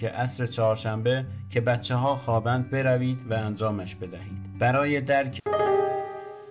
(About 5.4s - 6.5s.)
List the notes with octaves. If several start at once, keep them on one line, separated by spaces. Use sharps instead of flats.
G#4
D#5
G#4
G4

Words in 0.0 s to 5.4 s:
که عصر چهارشنبه که بچه ها خوابند بروید و انجامش بدهید. برای درک